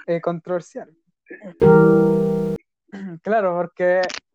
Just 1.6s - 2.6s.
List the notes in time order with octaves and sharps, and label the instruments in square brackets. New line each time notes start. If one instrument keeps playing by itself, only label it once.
[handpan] E3 G3 G4 A#4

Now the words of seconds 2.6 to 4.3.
Claro, porque